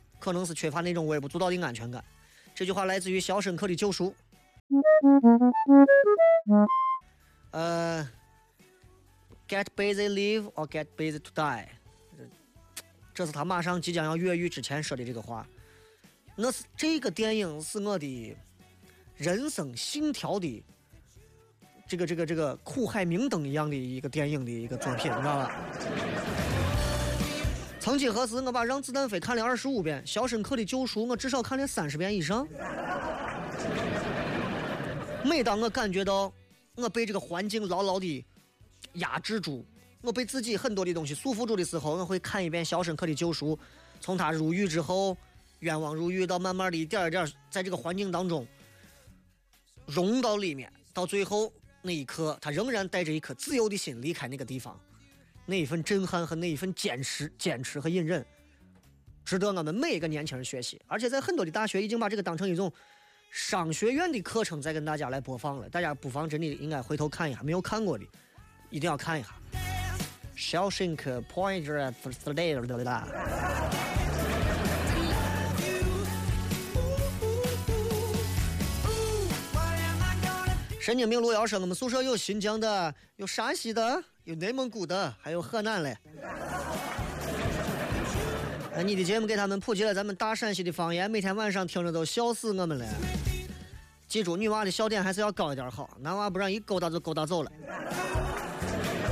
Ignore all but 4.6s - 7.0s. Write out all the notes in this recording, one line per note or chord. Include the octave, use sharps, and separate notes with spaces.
C#4
D#5
C#4
A#3
B3
A5
C#4
C#5
G#4
E5
G#3
C6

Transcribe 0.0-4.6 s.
可能是缺乏那种微不足道的安全感。这句话来自于《肖申克的救赎》。